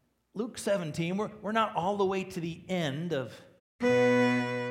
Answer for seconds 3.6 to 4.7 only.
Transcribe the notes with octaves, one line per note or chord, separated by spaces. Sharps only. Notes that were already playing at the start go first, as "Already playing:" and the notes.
B2 B3 B4